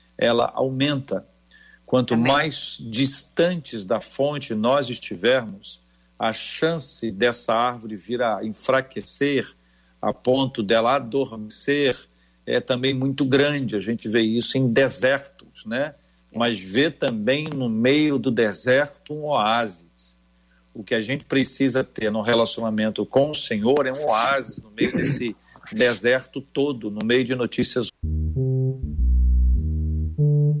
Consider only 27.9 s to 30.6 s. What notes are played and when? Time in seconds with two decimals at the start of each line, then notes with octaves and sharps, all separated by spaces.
28.03 D#2
28.36 C3
28.82 D2
28.98 B1
29.56 D#2
30.18 D3